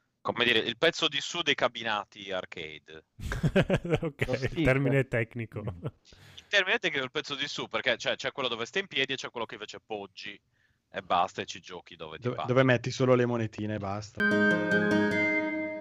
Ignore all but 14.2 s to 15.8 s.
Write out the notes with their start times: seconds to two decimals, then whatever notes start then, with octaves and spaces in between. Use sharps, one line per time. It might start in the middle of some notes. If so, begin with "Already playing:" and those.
Already playing: G#3 G6
14.31 D#4
14.51 F3
14.70 G#3 G6
14.81 G#6
14.91 D#4 G6
15.01 G#6
15.11 D#4 C7